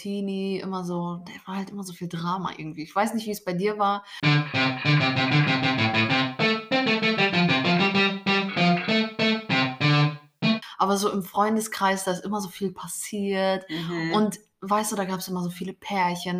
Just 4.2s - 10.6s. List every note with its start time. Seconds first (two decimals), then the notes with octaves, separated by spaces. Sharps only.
4.24 D3
4.54 C3
4.85 D3
5.00 C3
5.16 C3
5.31 D3
5.47 C3
5.63 C3
5.78 A2
5.94 A2
6.10 C3
6.40 A3
6.72 C4
6.87 A3
7.03 A3
7.18 G3
7.33 F3
7.49 C3
7.65 F3
7.80 G3
7.95 G3
8.27 G3
8.57 F3
8.89 A3
9.19 A3
9.51 C3
9.81 D3
10.43 A3